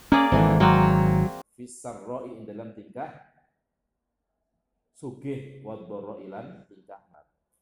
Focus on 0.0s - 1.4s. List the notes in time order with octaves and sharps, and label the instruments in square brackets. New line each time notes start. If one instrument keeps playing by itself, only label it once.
[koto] A#3 G#4 D5 [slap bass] C#4
[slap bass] G#1 [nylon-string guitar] D3 E3 C4
[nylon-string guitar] F#3 [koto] A#3 C4 F#4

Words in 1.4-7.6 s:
fi sarra'i dalam tingkah sugih wa ilan tingkah mat